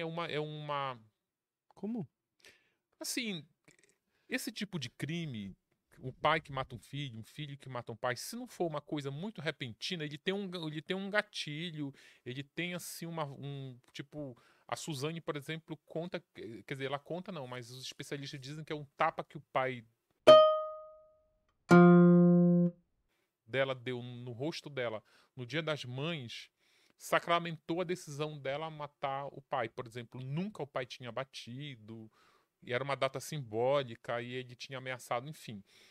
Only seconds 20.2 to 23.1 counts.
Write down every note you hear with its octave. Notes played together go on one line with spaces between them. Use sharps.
D#5
F3